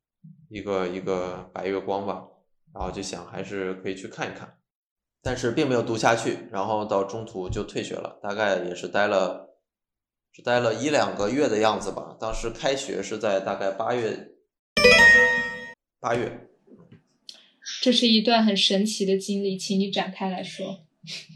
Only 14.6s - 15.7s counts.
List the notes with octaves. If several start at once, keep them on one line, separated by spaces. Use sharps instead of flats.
D5
B4
E5
A#5